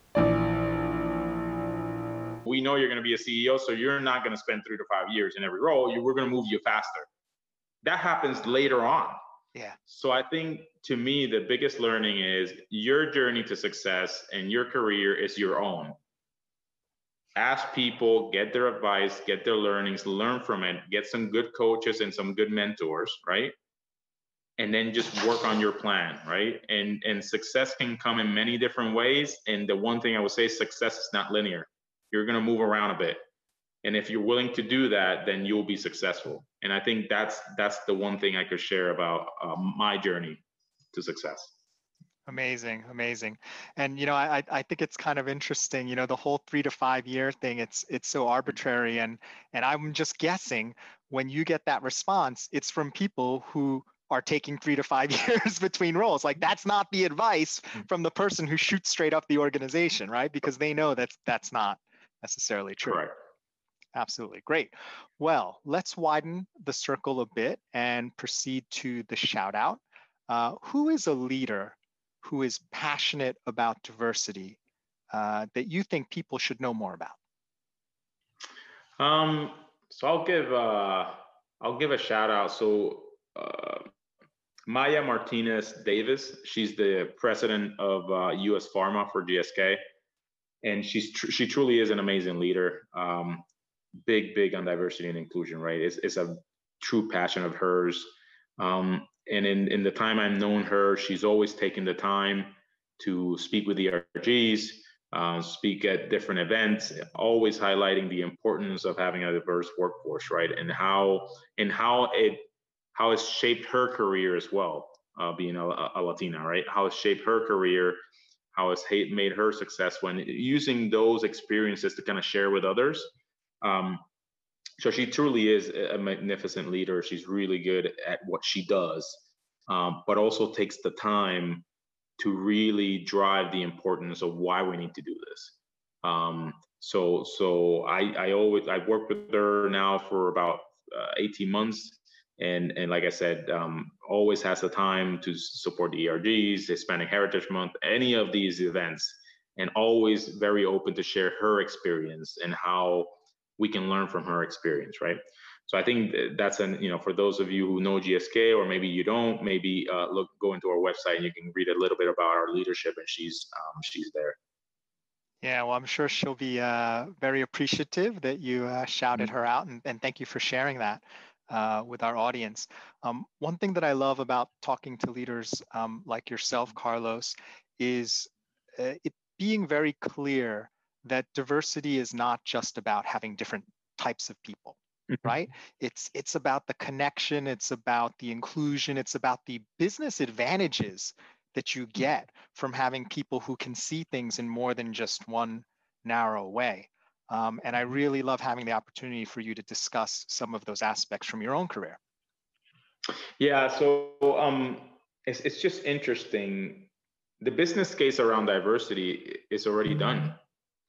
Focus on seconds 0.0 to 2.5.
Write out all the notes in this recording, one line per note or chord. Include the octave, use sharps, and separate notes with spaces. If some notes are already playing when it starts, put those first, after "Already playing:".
A#1 E3 D5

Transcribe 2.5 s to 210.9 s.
We know you're going to be a CEO, so you're not going to spend three to five years in every role. You, we're going to move you faster that happens later on. Yeah. So I think to me, the biggest learning is your journey to success and your career is your own. Ask people, get their advice, get their learnings, learn from it, get some good coaches and some good mentors, right? And then just work on your plan, right? And and success can come in many different ways. And the one thing I would say, success is not linear. You're gonna move around a bit. And if you're willing to do that, then you'll be successful. And I think that's that's the one thing I could share about uh, my journey to success. Amazing, amazing, and you know, I I think it's kind of interesting. You know, the whole three to five year thing. It's it's so arbitrary, and and I'm just guessing when you get that response, it's from people who are taking three to five years between roles. Like that's not the advice mm. from the person who shoots straight up the organization, right? Because they know that that's not necessarily true. Correct. Absolutely. Great. Well, let's widen the circle a bit and proceed to the shout out. Uh, who is a leader who is passionate about diversity uh, that you think people should know more about? Um, so I'll give uh, I'll give a shout out. So uh, Maya Martinez Davis, she's the president of uh, U.S. Pharma for GSK, and she's tr- she truly is an amazing leader. Um, big, big on diversity and inclusion. Right, it's, it's a true passion of hers. Um, and in, in the time I've known her, she's always taken the time to speak with the ERGs, uh, speak at different events, always highlighting the importance of having a diverse workforce, right? And how and how it how it's shaped her career as well, uh, being a, a, Latina, right? How it's shaped her career, how it's made her successful, and using those experiences to kind of share with others. Um, so she truly is a magnificent leader. She's really good at what she does, um, but also takes the time to really drive the importance of why we need to do this. Um, so, so I, I always I've worked with her now for about uh, 18 months, and and like I said, um, always has the time to support the ERGs, Hispanic Heritage Month, any of these events, and always very open to share her experience and how we can learn from her experience, right? So I think that's an you know for those of you who know GSK or maybe you don't, maybe uh, look go into our website and you can read a little bit about our leadership, and she's um, she's there. Yeah, well, I'm sure she'll be uh, very appreciative that you uh, shouted mm-hmm. her out, and, and thank you for sharing that uh, with our audience. Um, one thing that I love about talking to leaders um, like yourself, Carlos, is uh, it being very clear that diversity is not just about having different types of people mm-hmm. right it's it's about the connection it's about the inclusion it's about the business advantages that you get from having people who can see things in more than just one narrow way um, and i mm-hmm. really love having the opportunity for you to discuss some of those aspects from your own career yeah so um, it's, it's just interesting the business case around diversity is already done